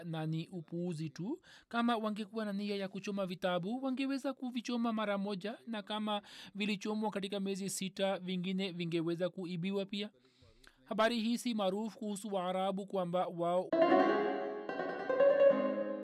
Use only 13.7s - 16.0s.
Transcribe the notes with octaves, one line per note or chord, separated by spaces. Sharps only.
E4
F4
G#3 C#4 E4 F#4
G4
G#4
G4
F#4
G4
G4
C5
C#5
D5
C#5
G#3 C4 D#4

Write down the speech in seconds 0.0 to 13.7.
na ni upuuzi tu. Kama wangekuwa na nia ya kuchoma vitabu wangeweza kuvichoma mara moja na kama vilichomwa katika miezi sita vingine vingeweza kuibiwa pia. Habari hii si maarufu kuhusu waarabu kwamba wao